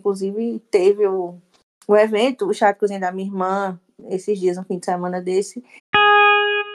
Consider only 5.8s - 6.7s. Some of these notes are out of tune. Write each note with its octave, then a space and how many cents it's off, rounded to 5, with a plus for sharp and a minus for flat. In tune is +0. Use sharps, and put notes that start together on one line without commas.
G#4 -10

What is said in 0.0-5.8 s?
Inclusive, teve o, o evento, o chá de cozinha da minha irmã, esses dias, um fim de semana desse,